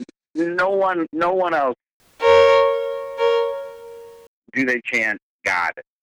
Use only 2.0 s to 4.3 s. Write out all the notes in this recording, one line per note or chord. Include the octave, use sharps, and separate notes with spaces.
A#4 C#5
A#4 C#5